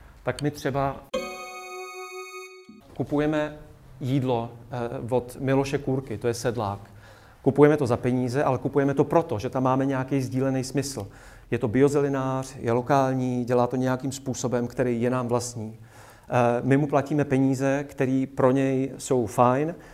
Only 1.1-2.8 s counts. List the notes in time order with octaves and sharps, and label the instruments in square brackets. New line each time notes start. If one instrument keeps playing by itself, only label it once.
[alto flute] F#4 [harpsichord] C5 C#5 [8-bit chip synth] D#6 C#7